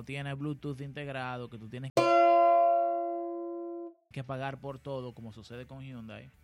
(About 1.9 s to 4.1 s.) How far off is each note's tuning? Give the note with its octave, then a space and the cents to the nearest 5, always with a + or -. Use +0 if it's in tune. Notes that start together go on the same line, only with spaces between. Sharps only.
F4 -35 C#5 +0